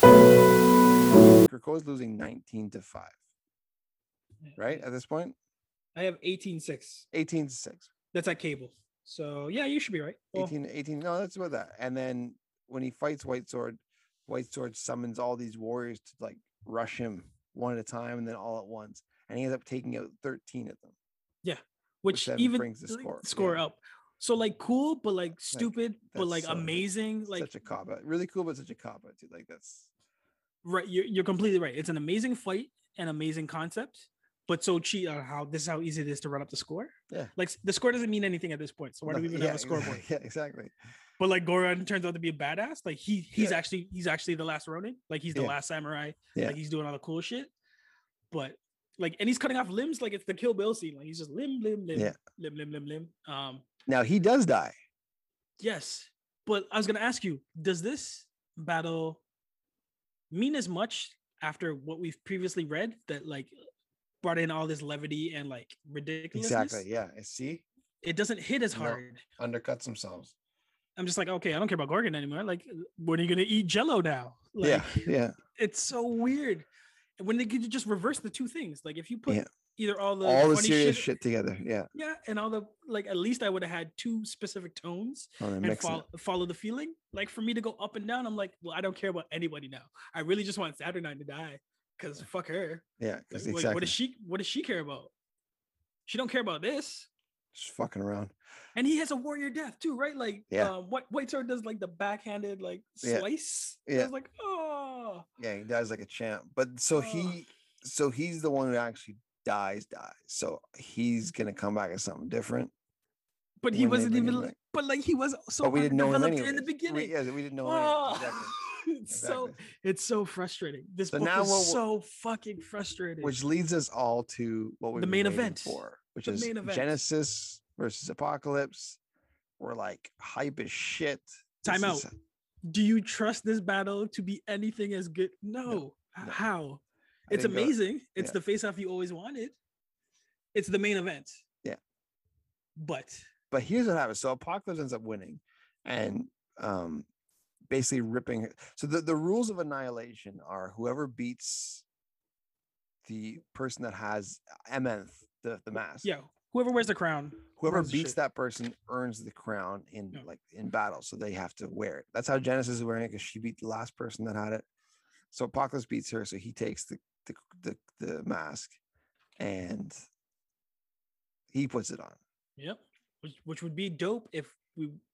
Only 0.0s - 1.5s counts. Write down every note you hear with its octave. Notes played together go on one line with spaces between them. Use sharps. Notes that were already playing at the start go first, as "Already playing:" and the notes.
B2 F#3 A3 B4
A2 F#3 A3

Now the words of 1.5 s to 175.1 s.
Krakoa's losing 19 to 5, right? At this point, I have 18-6. 18-6. That's at cable. So yeah, you should be right. Well, 18 18. No, that's about that. And then when he fights White Sword, White Sword summons all these warriors to like rush him one at a time and then all at once. And he ends up taking out 13 of them. Yeah. Which seven even brings the score, score yeah. up. So like cool, but like stupid, but like so- amazing. Like such a cop out. Really cool, but such a cop out, too. Like that's right, you're, you're completely right. It's an amazing fight, an amazing concept, but so cheat on how this is how easy it is to run up the score. Yeah. Like the score doesn't mean anything at this point. So why do we even yeah, have a scoreboard? Yeah, exactly. But like Gorgon turns out to be a badass. Like he he's Yeah. actually he's actually the last Ronin. Like he's the Yeah. last samurai. Yeah. Like he's doing all the cool shit. But like and he's cutting off limbs like it's the Kill Bill scene. Like he's just limb, limb, limb, Yeah. limb, limb, limb, limb. Um, Now he does die. yes. But I was gonna ask you, does this battle mean as much after what we've previously read that like brought in all this levity and like ridiculousness? Exactly. Yeah. See, It doesn't hit as No. hard. undercuts themselves. I'm just like, okay, I don't care about Gorgon anymore. Like, when are you gonna eat Jello now? Like, yeah. Yeah. it's so weird when they could just reverse the two things. Like if you put Yeah. either all the All the serious shit, shit together. Yeah. yeah, and all the like, at least I would have had two specific tones Oh, and follow, follow the feeling. Like for me to go up and down, I'm like, well, I don't care about anybody now. I really just want Saturnyne to die because fuck her. Yeah. Like, exactly. what does she? What does she care about? She don't care about this. Just fucking around. And he has a warrior death too, right? Like, Yeah. um, what White Sword does like the backhanded like slice. Yeah. I was like, oh, Yeah, he dies like a champ. But so he so he's the one who actually dies, dies. So he's gonna come back as something different. but he wasn't even. back. But like he was so but we didn't know him anyway. in the beginning. We, yeah, we didn't know Oh, him. Exactly. it's so it's so frustrating. This So book now is what- so fucking frustrating. Which leads us all to what we The main event. for, which The is main event. Genesis versus Apocalypse. We're like hype as shit. This Time is- out. Do you trust this battle to be anything as good? No. No, no. How? I It's amazing. It's yeah. the face off you always wanted. It's the main event. Yeah. But but here's what happens. So Apocalypse ends up winning and um basically ripping so the, the rules of annihilation are whoever beats the person that has Amenth, the, the mask. yeah, whoever wears the crown, Whoever beats that person earns the crown in Yeah. like in battle. So they have to wear it. That's how Genesis is wearing it because she beat the last person that had it. So Apocalypse beats her, so he takes the the, the, the mask and he puts it on. Yep. Which which would be dope if we